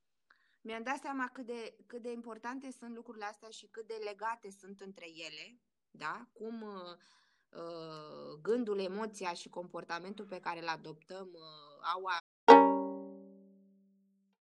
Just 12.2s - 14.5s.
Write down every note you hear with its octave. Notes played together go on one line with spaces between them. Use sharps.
G3 C#4 A#4